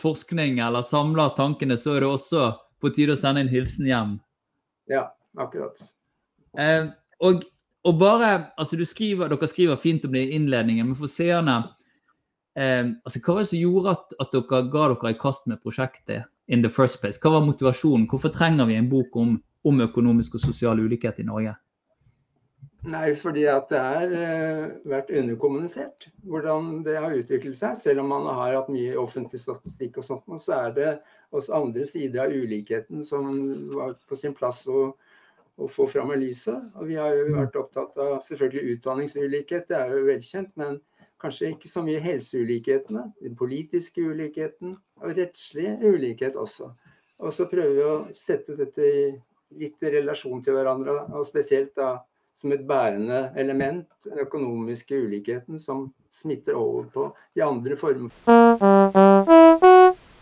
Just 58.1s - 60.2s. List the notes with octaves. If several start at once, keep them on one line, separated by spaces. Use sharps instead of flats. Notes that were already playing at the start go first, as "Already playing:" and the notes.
A#3
G3
G3
E4
F#4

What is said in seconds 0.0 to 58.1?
forskning eller samler tankene, så er det også på tide å sende en hilsen hjem? Ja, akkurat. Eh, og, og, bare, altså du skriver, Dere skriver fint om det i innledningen, men for seerne eh, altså Hva var det som gjorde at, at dere ga dere i kast med prosjektet in the first place? Hva var motivasjonen? Hvorfor trenger vi en bok om, om økonomisk og sosial ulikhet i Norge? Nei, fordi at det har uh, vært underkommunisert hvordan det har utviklet seg. Selv om man har hatt mye offentlig statistikk og sånt, så er det også andre sider av ulikheten som var på sin plass å, å få fram i lyset. Og vi har jo vært opptatt av selvfølgelig utdanningsulikhet, det er jo velkjent. Men kanskje ikke så mye helseulikhetene. Den politiske ulikheten og rettslig ulikhet også. Og så prøver vi å sette dette i litt relasjon til hverandre, og spesielt da som et bærende element, den økonomiske ulikheten, som smitter over på de andre former